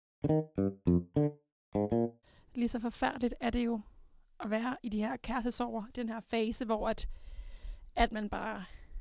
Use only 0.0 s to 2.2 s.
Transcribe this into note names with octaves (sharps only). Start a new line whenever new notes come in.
D3
D#3
G2
F2
D3
G#2
A#2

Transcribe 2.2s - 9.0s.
lige så forfærdeligt er det jo at være i de her kærestesover, den her fase, hvor at, at man bare